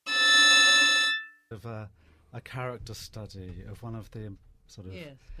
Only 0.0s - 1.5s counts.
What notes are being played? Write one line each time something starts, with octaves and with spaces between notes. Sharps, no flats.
E6 A6